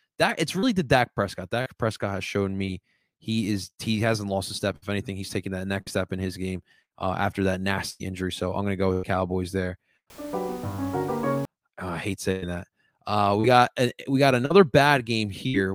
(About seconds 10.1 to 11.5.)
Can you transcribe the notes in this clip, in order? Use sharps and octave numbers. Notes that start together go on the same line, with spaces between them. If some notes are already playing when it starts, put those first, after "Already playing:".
D4
F#3 G4 B4
B3
G2
C#4
D3 F#4 A#4
A#3 G4 B4
C#3 A#4 C#5